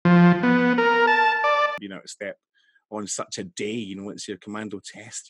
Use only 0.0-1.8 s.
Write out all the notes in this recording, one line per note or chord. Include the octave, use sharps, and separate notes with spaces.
F3
B3
A#4
A5
D5